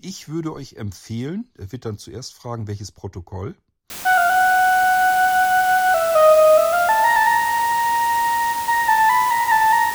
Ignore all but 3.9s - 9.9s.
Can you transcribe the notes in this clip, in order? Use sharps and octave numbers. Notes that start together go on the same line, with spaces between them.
F#5
F5
F#5
E5
D#5
D#5
E5
F5
A5
A#5
A5
A#5
A#5
A5
B5
A#5
A#5
A5
A#5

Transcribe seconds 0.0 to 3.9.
Ich würde euch empfehlen, er wird dann zuerst fragen, welches Protokoll.